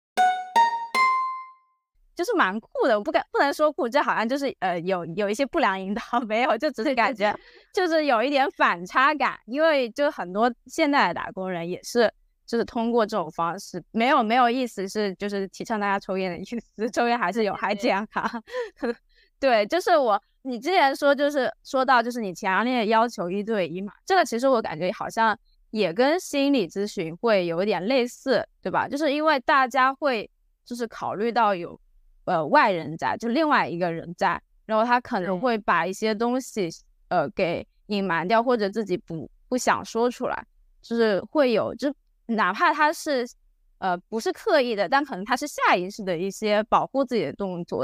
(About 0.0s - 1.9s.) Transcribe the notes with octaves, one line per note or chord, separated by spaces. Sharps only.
F#5
A#5
C6